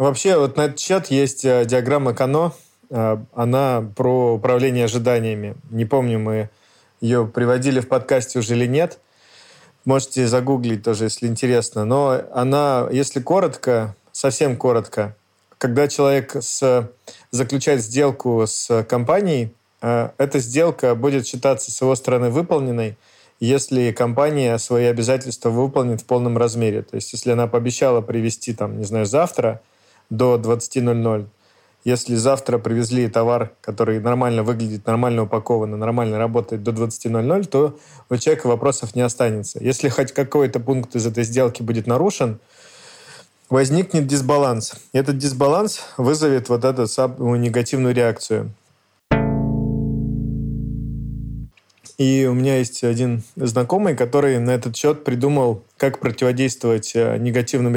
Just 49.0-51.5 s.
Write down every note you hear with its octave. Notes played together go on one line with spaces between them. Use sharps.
A1 C#3 A3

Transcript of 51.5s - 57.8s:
И у меня есть один знакомый, который на этот счет придумал, как противодействовать э, негативным